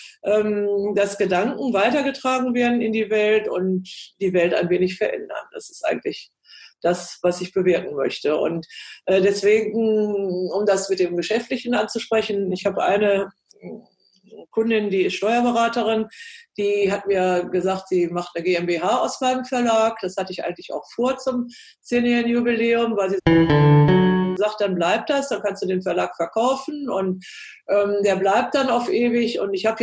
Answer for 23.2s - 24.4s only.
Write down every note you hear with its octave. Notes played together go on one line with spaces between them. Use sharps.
E3
D3
F#3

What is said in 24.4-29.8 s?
sagt, dann bleibt das, dann kannst du den Verlag verkaufen und ähm, der bleibt dann auf ewig. Und ich habe